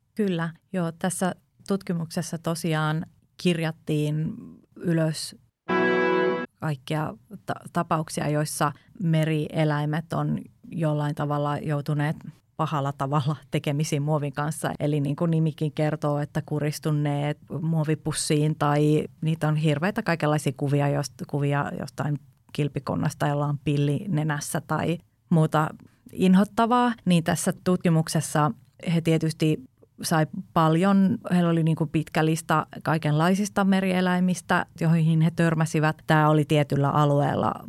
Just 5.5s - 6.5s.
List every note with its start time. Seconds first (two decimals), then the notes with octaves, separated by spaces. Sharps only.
5.69 E3 F#3 B3 E4 F#4